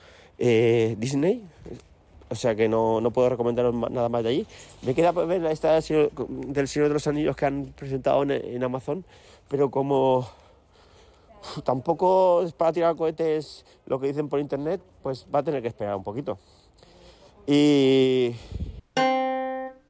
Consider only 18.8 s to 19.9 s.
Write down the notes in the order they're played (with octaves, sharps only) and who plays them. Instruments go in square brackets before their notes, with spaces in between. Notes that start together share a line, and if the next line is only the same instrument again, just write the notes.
[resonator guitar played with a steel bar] C4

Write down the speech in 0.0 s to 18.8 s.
eh, Disney, o sea que no, no, puedo recomendaros nada más de allí. Me queda ver esta del Señor de los Anillos que han presentado en, Amazon, pero como tampoco es para tirar cohetes lo que dicen por internet, pues va a tener que esperar un poquito. Y,